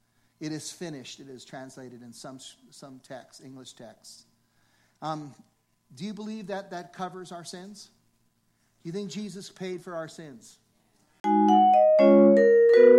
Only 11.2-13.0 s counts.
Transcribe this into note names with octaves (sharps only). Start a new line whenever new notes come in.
G#3 D#4 F#4 G#5
F#5
D#5
G#3 C#4 F4 C#5
A#4
A#4
B3 F#4 B4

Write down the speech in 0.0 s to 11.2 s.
It is finished, it is translated in some, some texts, English texts. Um, do you believe that that covers our sins? Do you think Jesus paid for our sins?